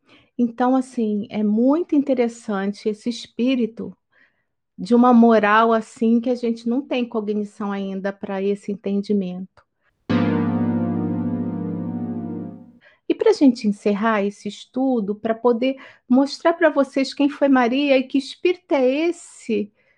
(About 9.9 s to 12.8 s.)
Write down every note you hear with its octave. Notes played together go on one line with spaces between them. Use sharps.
G#2 F3 A#3 B3 D4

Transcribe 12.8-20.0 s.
E para a gente encerrar esse estudo, para poder mostrar para vocês quem foi Maria e que espírito é esse